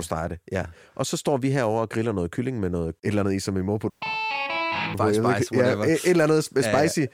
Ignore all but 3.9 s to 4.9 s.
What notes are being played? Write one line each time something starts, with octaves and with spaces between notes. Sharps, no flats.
A4
C#4
E4
G#2 E3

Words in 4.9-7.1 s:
Spice, ikke- ja, et, et eller andet sp- spicy.